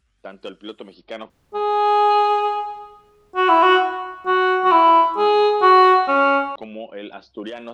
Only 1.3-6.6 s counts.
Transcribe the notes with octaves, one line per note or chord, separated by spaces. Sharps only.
G#4
F#4
E4
F#4
F#4
F#4
E4
G#4
F#4
C#4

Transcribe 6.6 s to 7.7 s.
como el asturiano.